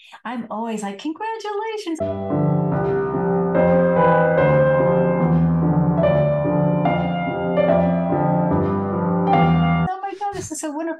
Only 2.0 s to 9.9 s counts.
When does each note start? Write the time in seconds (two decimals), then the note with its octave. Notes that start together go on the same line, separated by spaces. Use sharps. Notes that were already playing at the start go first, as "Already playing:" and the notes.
Already playing: G2 E5
2.30 D3 F3
2.72 C2
3.13 C3 F3
3.55 F2 C5
3.96 E3 B4
4.37 D2 C5
4.78 C3 F3
5.20 E2
5.62 D3 F3
5.97 E5
6.03 D2 D5
6.44 D3 F3
6.85 F2 F5
7.26 C3 F3
7.57 D5
7.68 F2 E5
8.09 D3 F3
8.51 G2
8.93 F3
9.27 G5
9.33 E2 F5